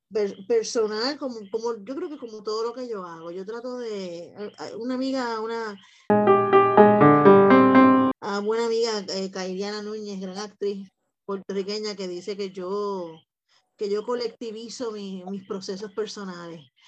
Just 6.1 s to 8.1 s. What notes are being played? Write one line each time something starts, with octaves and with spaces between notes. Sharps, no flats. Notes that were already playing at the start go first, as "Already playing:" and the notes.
Already playing: G#3
G4
G4
G#3
D3
G3
C4
C4